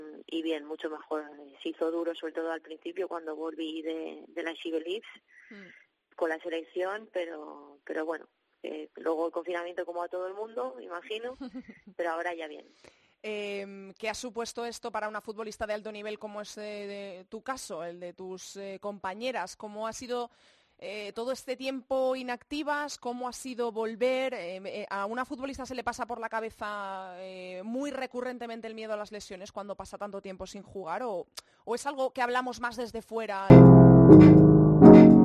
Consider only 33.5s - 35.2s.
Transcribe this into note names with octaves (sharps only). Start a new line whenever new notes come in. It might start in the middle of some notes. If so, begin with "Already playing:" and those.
Already playing: C2 C3 F3 G#3
G#1 G#2 F#3
C#3 F#3 A#3 D#4 G#4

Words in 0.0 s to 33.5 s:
y, bien, mucho mejor. Se hizo duro, sobre todo al principio, cuando volví de, de la League mm. con la selección, pero, pero bueno, eh, luego el confinamiento como a todo el mundo, imagino, pero ahora ya bien. Eh, ¿Qué ha supuesto esto para una futbolista de alto nivel como es eh, tu caso, el de tus eh, compañeras? ¿Cómo ha sido eh, todo este tiempo inactivas? ¿Cómo ha sido volver? a una futbolista se le pasa por la cabeza muy recurrentemente el miedo a las lesiones cuando pasa tanto tiempo sin jugar? ¿O, ¿O, es algo que hablamos más desde fuera?